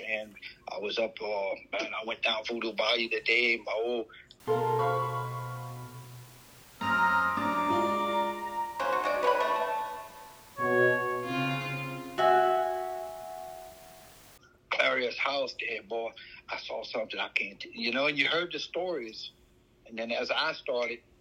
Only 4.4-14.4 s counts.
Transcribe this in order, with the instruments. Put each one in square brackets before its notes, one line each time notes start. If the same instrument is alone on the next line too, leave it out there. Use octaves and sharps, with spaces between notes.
[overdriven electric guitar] B2 [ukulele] A4 [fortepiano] A#4 F5 C6
[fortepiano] C5 F5 [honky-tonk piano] B5 C#6
[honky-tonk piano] F#2 [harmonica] C4 D#6 F6 [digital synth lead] A#5
[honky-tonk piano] F#2 D4 A6 [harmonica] D6
[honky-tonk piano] G#3 F4 D5
[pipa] F#3 A#3 C#4 C5
F#4
G#3 F#4 D5
B4 C#5 G5 B5
A3
A5
[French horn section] B2 [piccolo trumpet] C#5
[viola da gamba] C#3 C4 F4
[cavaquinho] F#4 E5 G#5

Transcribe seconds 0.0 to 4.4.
the end. I was up, uh, man, I went down Voodoo Bayou the day my old